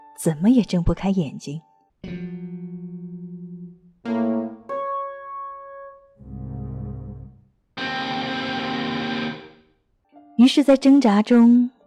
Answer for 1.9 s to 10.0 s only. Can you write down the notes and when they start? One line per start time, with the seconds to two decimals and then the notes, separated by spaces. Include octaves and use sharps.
2.04 F3 F#3
4.05 A2 A#3
4.69 C#5
6.18 C2 G#2
7.78 D#2 C4